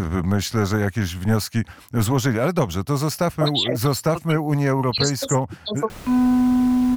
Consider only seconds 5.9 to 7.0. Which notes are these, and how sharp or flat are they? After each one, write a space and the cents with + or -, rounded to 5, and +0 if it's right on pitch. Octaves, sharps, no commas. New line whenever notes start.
B3 +25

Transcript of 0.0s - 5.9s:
myślę, że jakieś wnioski złożyli, ale dobrze, to zostawmy, zostawmy Unię Europejską.